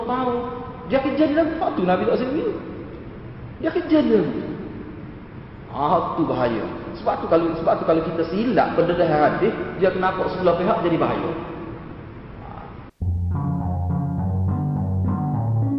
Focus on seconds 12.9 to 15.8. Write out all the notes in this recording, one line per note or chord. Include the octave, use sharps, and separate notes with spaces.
F2
C#3 F3
F2
C#3 F3
F#2
D3 G3 B3
F#2
D3 G3 B3
A2
C#4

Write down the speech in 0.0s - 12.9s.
tahun. Dia akan jadi lagu tu Nabi tak sini. Dia akan jadi lagu. Ah tu bahaya. Sebab tu kalau sebab tu kalau kita silap pendedah hadis, dia kena nampak sebelah pihak jadi bahaya. Ah,